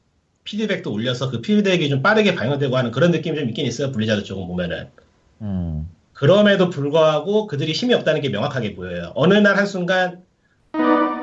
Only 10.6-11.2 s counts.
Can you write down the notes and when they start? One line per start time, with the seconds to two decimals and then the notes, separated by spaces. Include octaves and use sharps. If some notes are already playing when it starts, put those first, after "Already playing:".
10.74 D#4
10.79 B3
10.84 D5